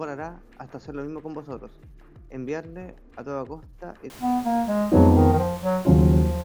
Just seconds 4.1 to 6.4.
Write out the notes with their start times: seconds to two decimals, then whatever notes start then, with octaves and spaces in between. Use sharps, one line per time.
4.21 B3
4.45 A#3
4.68 G#3
4.91 F2 F3 F#3 G#3 B3 D#4
5.15 D#3
5.33 D#3
5.39 F3
5.62 F#3
5.85 D#2 C#3 F3 F#3 C#4 F4